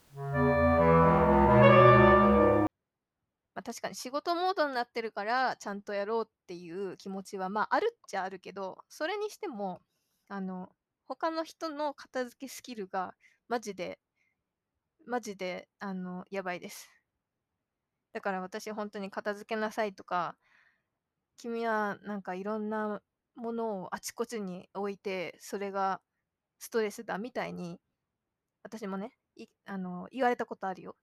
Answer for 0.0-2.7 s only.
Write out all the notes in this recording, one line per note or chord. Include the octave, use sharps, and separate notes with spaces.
C#3
E2 D5
E2
E3
C#2
C#2
B2
C#5
B2 D5
C#2
C#2
G#2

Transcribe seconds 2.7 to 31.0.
まあ、確かに仕事モードになってるから、ちゃんとやろうっていう気持ちは、まあ、あるっちゃあるけど、それにしても、あの、他の人の片付けスキルが、マジで、マジで、あの、やばいです。だから私本当に片付けなさいとか、君はなんかいろんなものをあちこちに置いて、それがストレスだみたいに、私もね、いあの言われたことあるよ。